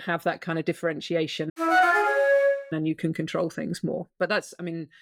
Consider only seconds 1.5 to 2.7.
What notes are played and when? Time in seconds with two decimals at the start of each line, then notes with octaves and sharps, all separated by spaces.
1.58 E4
1.70 F#5
1.82 F4
1.94 G#4
2.06 C#5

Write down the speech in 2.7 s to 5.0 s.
and you can control things more. But that's, I mean,